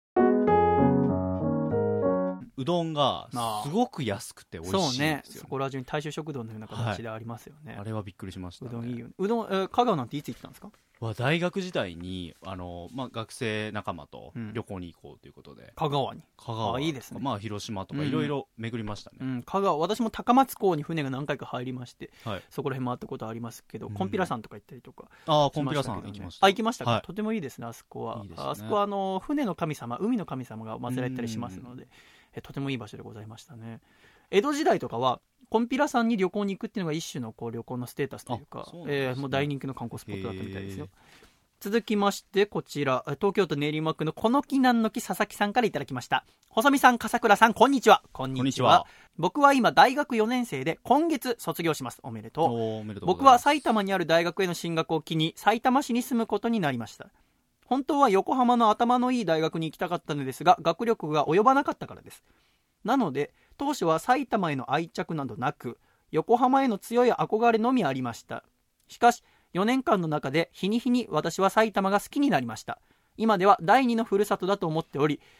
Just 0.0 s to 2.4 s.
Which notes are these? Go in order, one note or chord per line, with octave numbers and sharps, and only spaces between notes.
G#3 B3 F#4
F2 G#4
C#3 F#3 B3
F#2
D#3 A#3 C#4
G#2 A#4
F#3 C#4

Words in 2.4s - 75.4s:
うどんがすごく安くて美味そうしいですよ、そこら中に大衆食堂のような形でありますよね、あれはびっくりしました、ね。うどんいいよね。うどん、えー香川なんていつ行ったんですか？は大学時代に、あの、まあ、学生仲間とうん。旅行に行こうということで、香川に。香川。あいいですね。まあ、広島とかうん。いろいろ巡りましたね。うん。香川私も高松港に船が何回か入りましてはい。そこら辺回ったことありますけど、うん。コンピラさんとか行ったりとかああ、コンピラさしましたけどね。ん行きました。あ、行きましたか、はい。とてもいいですね、あそこは。ね。あそこは、あの、船の神様、海の神様が祀られたりしますので、えとてもいい場所でございましたね。江戸時代とかは、コンピラ山に旅行に行くっていうのが一種のこう旅行のステータスというかうねえーもう大人気の観光スポットだったみたいですよ。続きまして、こちら、え東京都練馬区のこの木なんの木佐々木さんからいただきました。細見さん、笠倉さん、こんにちは。こんにちは。僕は今、大学4年生で、今月卒業します。おめでとう。僕は埼玉にある大学への進学を機に埼玉市に住むことになりました本当は横浜の頭のいい大学に行きたかったのですが学力が及ばなかったからですなので当初は埼玉への愛着などなく横浜への強い憧れのみありました。しかし 4年間の中で日に日に私は埼玉が好きになりました。今では第二のふるさとだと思っており